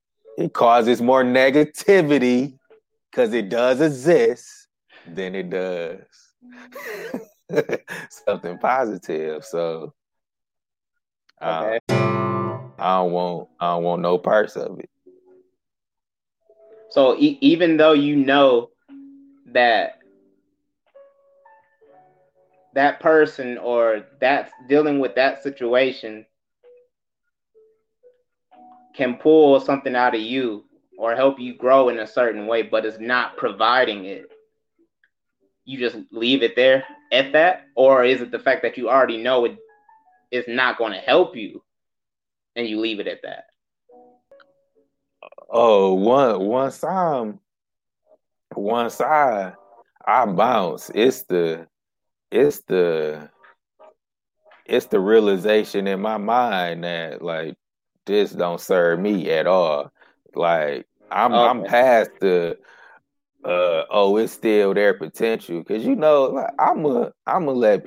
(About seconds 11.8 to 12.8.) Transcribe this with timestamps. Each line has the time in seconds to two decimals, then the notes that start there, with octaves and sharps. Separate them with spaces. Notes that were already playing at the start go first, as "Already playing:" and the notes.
11.89 A2 C3 F3 G3